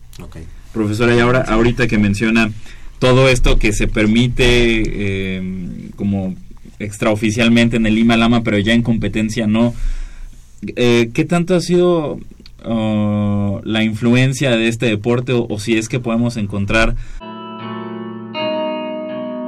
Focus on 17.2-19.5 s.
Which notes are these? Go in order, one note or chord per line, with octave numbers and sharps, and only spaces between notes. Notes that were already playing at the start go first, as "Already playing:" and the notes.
Already playing: A#2 F#3 A3 E4
A#2 F#3 A3
B1 B2 G#3 D#4
B1 B2 G#3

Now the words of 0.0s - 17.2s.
Ok. Profesora, y ahora, ahorita que menciona todo esto que se permite eh, como extraoficialmente en el Lima Lama, pero ya en competencia no, eh, ¿qué tanto ha sido uh, la influencia de este deporte o, o si es que podemos encontrar